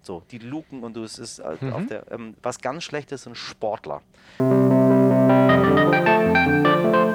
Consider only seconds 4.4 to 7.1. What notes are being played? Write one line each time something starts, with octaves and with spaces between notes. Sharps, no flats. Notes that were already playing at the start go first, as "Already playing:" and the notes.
Already playing: C3
G3
C3
G3
C3
G3
F2 D#5
D5
D3
D#5
F3
G5
A3 A5
F2
G5
D3
F3 D5
A3
C5